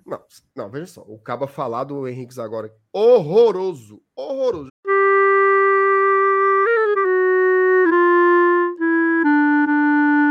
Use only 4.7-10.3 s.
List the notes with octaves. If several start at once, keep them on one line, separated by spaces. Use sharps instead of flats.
G4
A#4
A4
G#4
G4
F#4
E4
F4
E4
D4
D4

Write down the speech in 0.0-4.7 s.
Não, não, veja só. O Caba falar do Henrique agora. Horroroso. Horroroso.